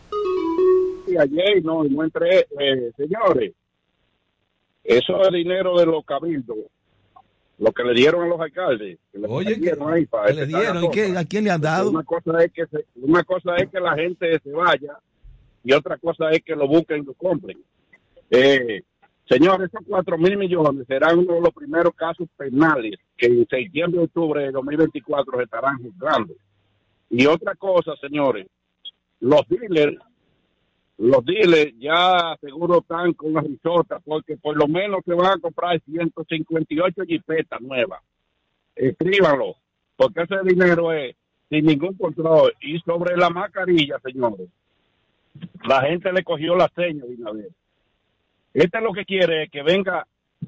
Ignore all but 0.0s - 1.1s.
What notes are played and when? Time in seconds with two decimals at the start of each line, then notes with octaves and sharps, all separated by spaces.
0.12 G#4
0.25 F#4
0.37 E4
0.58 F#4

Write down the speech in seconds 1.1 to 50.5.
y ayer, no, y no entré. Eh, señores, eso es dinero de los cabildos, lo que le dieron a los alcaldes. Que Oye, dieron ahí para ¿Qué le dieron? ¿Y qué- cosa. ¿A quién le han dado? Una cosa, es que se- una cosa es que la gente se vaya y otra cosa es que lo busquen y lo compren. Eh, señor, esos cuatro mil millones serán uno de los primeros casos penales que en septiembre y octubre de 2024 se estarán juzgando. Y otra cosa, señores, los dealers, los dealers ya seguro están con las risotas porque por lo menos se van a comprar 158 jipetas nuevas. Escríbanlo, porque ese dinero es sin ningún control. Y sobre la mascarilla, señores, la gente le cogió la seña de una vez. Este es lo que quiere, que venga